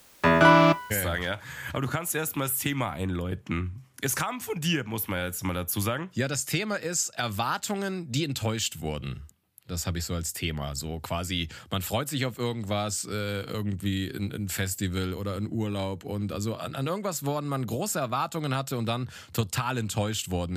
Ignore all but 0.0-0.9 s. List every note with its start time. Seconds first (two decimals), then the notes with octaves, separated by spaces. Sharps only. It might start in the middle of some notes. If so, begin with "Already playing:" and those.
0.24 E2
0.41 E3 D4 B5 F#6